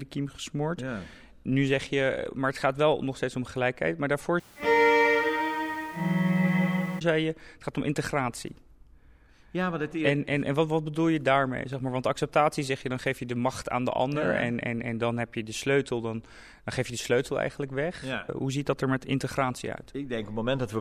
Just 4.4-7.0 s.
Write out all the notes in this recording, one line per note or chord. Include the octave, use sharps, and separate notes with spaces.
D4 A#4
D#4
E3 F#3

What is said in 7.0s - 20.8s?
zei je, het gaat om integratie. Ja, maar dat die... En, en, en wat, wat bedoel je daarmee? Zeg maar? Want acceptatie zeg je, dan geef je de macht aan de ander. En, en, en dan heb je de sleutel, dan, dan geef je de sleutel eigenlijk weg. Ja. Hoe ziet dat er met integratie uit? Ik denk op het moment dat we